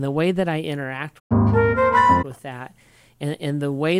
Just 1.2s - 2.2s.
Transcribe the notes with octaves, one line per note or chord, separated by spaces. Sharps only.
G#1 D#2 A#2
A#4 A5
C5
B5 C6 F#6 A6
F2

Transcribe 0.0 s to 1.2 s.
the way that I interact